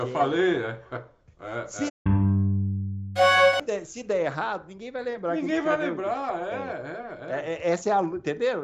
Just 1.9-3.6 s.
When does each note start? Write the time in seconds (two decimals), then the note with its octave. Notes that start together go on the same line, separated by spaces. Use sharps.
2.06 G2
3.17 C#5 F#5